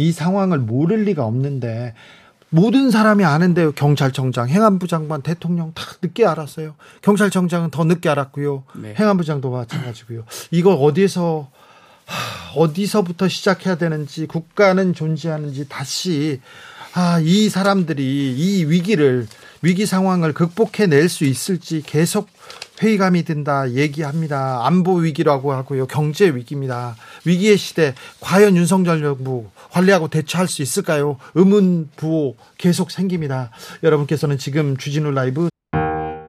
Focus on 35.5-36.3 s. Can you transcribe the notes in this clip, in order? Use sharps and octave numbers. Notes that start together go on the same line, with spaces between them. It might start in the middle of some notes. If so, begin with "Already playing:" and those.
D#2